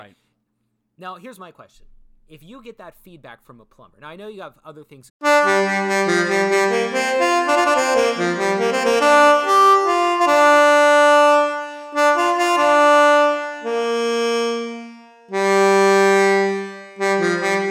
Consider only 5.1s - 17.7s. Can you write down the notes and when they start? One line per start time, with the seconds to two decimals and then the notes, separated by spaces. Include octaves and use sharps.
5.24 D4
5.45 G3
5.66 G3
5.87 G3
6.07 F3
6.28 G3
6.50 G3
6.70 A#3
6.92 C4
7.20 F4
7.48 D4
7.57 F4
7.66 D4
7.76 C4
7.96 A#3
8.18 F3
8.38 G3
8.59 A#3
8.73 C4
8.85 A#3
9.01 D4
9.44 G4
9.85 F4
10.20 F4
10.28 D4
11.95 D4
12.17 F4
12.38 F4
12.58 D4
13.64 A#3
15.31 G3
16.99 G3
17.20 F3
17.41 G3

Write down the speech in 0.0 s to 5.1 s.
Right. Now, here's my question. If you get that feedback from a plumber, now I know you have other things